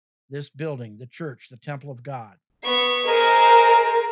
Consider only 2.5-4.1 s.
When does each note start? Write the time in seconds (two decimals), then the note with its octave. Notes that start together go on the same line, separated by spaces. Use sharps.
2.63 B3 C#6
3.05 G#3 A#4 C5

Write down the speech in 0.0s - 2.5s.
this building, the church, the temple of God.